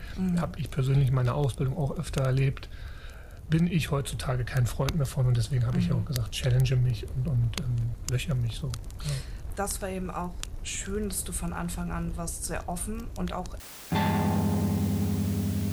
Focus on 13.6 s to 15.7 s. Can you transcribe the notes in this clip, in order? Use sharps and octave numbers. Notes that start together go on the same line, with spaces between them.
E2 G2 G#3 A5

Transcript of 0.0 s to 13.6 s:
Mhm. Habe ich persönlich meine Ausbildung auch öfter erlebt. Bin ich heutzutage kein Freund mehr von und deswegen habe mhm. ich auch gesagt, challenge mich und, und ähm, löcher mich so. Ja. Das war eben auch schön, dass du von Anfang an warst sehr offen und auch